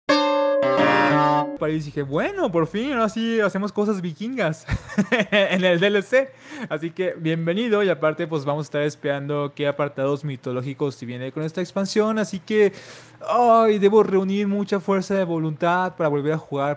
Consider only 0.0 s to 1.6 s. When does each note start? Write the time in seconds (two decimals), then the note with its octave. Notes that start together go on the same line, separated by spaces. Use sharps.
0.09 D4 C5 C#5
0.62 C3
0.77 G2 A#2 C#3
1.10 D3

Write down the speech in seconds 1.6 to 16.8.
París. Dije, bueno, por fin, ahora sí hacemos cosas vikingas en el DLC. Así que bienvenido. Y aparte, pues vamos a estar esperando qué apartados mitológicos si viene con esta expansión. Así que, ay, debo reunir mucha fuerza de voluntad para volver a jugar.